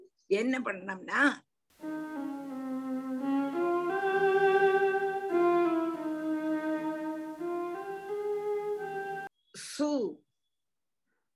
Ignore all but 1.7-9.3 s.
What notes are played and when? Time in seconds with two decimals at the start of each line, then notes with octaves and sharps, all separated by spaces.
1.81 D#4
2.16 C#4
2.50 C4
3.20 C#4
3.55 F4
3.90 G4
5.30 F4
5.65 E4
6.00 D#4
7.40 F4
7.74 G4
8.08 G#4
8.78 G4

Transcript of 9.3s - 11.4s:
சு.